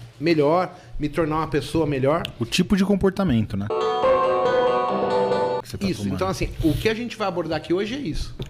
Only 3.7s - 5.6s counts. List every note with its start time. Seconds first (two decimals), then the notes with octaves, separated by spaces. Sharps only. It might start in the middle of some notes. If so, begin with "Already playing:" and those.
Already playing: B2 A4
3.81 B3
4.03 B2 C5
4.24 B2
4.45 B3 B4
4.67 B2
4.89 C2
5.02 B4
5.10 D4
5.31 D4 B4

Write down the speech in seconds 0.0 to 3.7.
melhor, me tornar uma pessoa melhor. O tipo de comportamento, né?